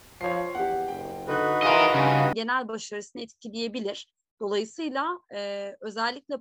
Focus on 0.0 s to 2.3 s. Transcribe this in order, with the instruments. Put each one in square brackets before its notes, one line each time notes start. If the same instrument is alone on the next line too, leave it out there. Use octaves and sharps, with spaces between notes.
[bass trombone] F3 [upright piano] C#5 C7
[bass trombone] E2 [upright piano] G4 F#5
[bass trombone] F#1 [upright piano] G5
[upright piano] D3 F#6 [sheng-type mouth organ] D#4 F#4 B4
[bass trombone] E3 [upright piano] G#4 F5 C6 [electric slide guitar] A#4 D#5
[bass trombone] G2 [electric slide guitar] C#3